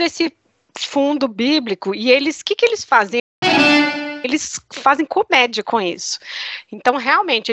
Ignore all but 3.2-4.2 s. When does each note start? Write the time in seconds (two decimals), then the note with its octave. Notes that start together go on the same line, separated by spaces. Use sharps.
3.43 F#4
3.48 E4
3.53 C#4
3.58 D4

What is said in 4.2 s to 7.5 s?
eles fazem comédia com isso então realmente